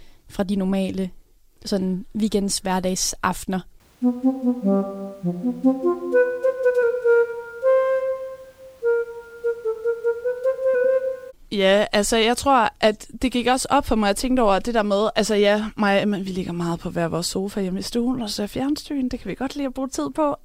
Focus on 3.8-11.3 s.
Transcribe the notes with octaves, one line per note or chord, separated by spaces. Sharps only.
B3
C4
B3
G3
F3
B3
C4
F4
B4
C5
B4
B4
A#4
A#4
C5
A#4
A#4
A4
A#4
A#4
B4
C5
C5
B4
C5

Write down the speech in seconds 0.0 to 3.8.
fra de normale sådan weekends, hverdags aftener.